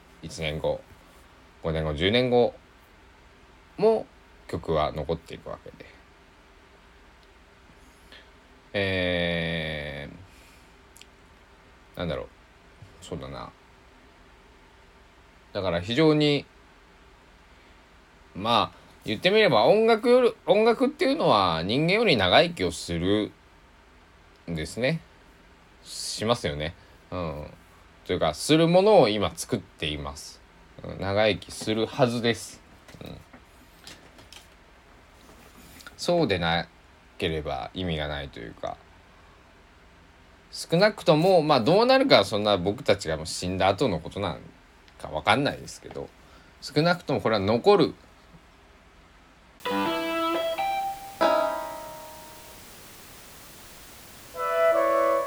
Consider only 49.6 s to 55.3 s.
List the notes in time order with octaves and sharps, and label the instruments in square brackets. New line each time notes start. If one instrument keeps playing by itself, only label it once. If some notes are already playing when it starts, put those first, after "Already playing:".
[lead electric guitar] G2 B4
E4
E5
G5
[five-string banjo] C#4 D#4 E4
[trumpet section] B4 D5 E5
E4 B4 C#5 D5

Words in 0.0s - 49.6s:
1年後 5年後10年後 も曲は残っていくわけで。えーなんだろうそうだなだから非常にまあ言ってみれば音楽より音楽っていうのは人間より長生きをするんですね。しますよね。うん。というかするものを今作っています、長生きするはずです、うん、そうでなければ意味がないというか。少なくともまあどうなるかはそんな僕たちがもう死んだ後のことなんか分かんないですけど少なくともこれは残る。